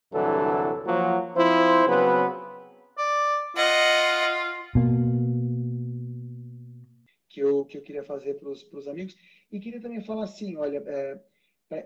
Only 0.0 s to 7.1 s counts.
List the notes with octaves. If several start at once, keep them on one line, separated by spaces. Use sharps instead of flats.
C2 G2 D3 E3 F#3 A4
F3 F#3 A#3
F3 C4 E4 C5
C#3 F#3 B3 C4 B4
D5
F4 D#5 F#5
B2 A#3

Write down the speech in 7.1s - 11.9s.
que eu, que eu queria fazer para os amigos. E queria também falar assim, olha, é,